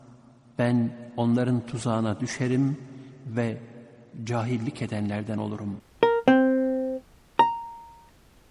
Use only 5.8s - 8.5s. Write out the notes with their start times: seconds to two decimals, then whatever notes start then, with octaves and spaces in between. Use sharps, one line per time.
6.03 A#4
6.28 C4
7.39 A#5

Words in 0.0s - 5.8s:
ben onların tuzağına düşerim ve cahillik edenlerden olurum.